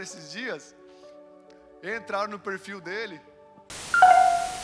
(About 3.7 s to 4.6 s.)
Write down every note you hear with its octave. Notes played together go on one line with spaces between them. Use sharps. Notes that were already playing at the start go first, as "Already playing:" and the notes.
F6
F#5
F5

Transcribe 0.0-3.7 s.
esses dias, entraram no perfil dele,